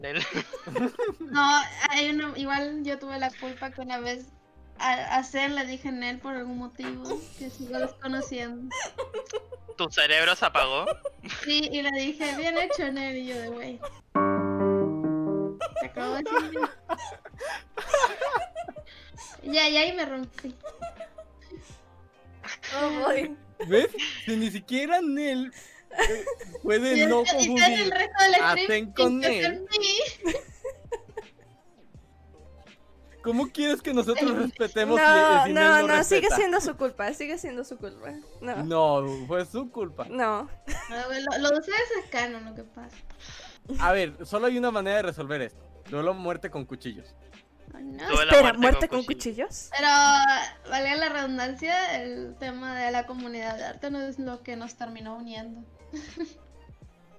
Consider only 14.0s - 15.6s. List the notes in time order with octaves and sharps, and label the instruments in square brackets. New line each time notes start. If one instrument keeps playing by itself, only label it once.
[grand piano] G2 C#6
G2
G3
D#3
D#3
G3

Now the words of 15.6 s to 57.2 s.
te acabo de decir bien. Ya, y ahí me rompí. Oh, boy. ¿Ves? Si ni siquiera Nel puede Y no el- y el confundir. resto del stream Hacen con mí. ¿Cómo quieres que nosotros respetemos si- No, no, no no, sigue siendo su culpa, sigue siendo su culpa. No, No, fue su culpa. no. Lo, lo de ustedes es canon, lo que pasa. A ver, solo hay una manera de resolver esto. Duelo muerte con cuchillos. No. Espera, muerte ¿muerte con con cuchillos? Pero, valga la redundancia, el tema de la comunidad de arte no es lo que nos terminó uniendo.